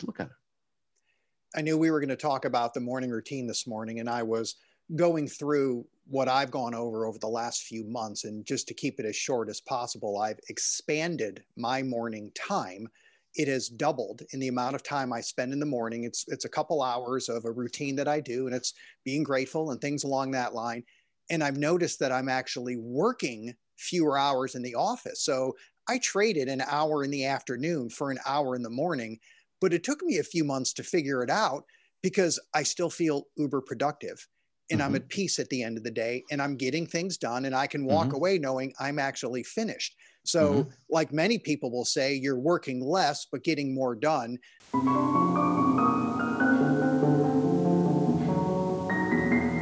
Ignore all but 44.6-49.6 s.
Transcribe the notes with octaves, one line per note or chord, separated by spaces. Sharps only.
C3 B5
C#6
D4 C6
F3 C#6
D4 D6
C3 C#6
A#3 D#6
A#3
A#3 F6
C4 F#6
D3
C4
D3
C4
F3
F3
D3
E2
F#3
F#3
F#3
F#3 A#6
E2 B6
E2 C7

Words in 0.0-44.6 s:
look at it. I knew we were going to talk about the morning routine this morning, and I was going through what I've gone over over the last few months. And just to keep it as short as possible, I've expanded my morning time. It has doubled in the amount of time I spend in the morning. It's it's a couple hours of a routine that I do, and it's being grateful and things along that line. And I've noticed that I'm actually working fewer hours in the office. So I traded an hour in the afternoon for an hour in the morning, but it took me a few months to figure it out because I still feel uber productive and mm-hmm. I'm at peace at the end of the day and I'm getting things done and I can walk mm-hmm. away knowing I'm actually finished. So, mm-hmm. like many people will say, you're working less but getting more done.